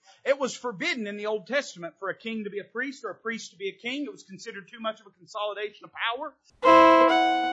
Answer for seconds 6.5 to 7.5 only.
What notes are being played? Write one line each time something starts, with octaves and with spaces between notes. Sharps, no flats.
E4 C5
F#5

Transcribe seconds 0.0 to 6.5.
It was forbidden in the Old Testament for a king to be a priest or a priest to be a king. It was considered too much of a consolidation of power.